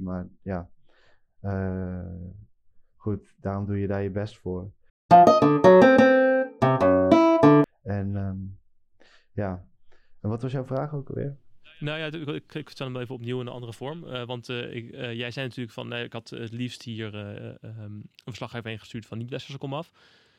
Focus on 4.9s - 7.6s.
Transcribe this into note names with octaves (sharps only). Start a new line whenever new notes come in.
F3
D#5
D3
F#3
C4
C4
C3
F#2
E4
D3